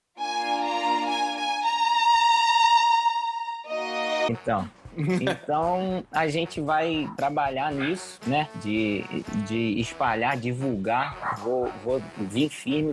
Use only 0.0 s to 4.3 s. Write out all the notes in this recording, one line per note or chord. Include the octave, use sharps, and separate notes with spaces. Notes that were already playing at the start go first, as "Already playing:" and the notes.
A#3 D4 F4 G#5
A#5
G#5
G#5
A#5
A#3 D#4 F#4 D#5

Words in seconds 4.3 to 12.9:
Então, então a gente vai trabalhar nisso, né? De, de espalhar, divulgar. Vou, vou vir firme